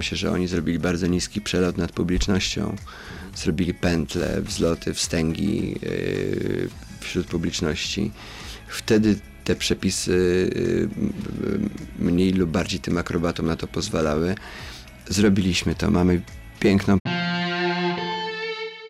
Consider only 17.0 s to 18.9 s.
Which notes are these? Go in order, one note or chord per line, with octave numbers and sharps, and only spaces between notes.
F3
A4